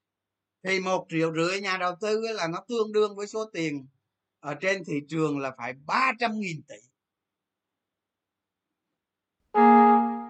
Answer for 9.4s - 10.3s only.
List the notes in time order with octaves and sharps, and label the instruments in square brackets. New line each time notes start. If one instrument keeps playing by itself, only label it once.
[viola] A#3 [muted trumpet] G#4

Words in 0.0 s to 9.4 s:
Thì một triệu rưỡi nhà đầu tư là nó tương đương với số tiền ở trên thị trường là phải ba trăm nghìn tỷ.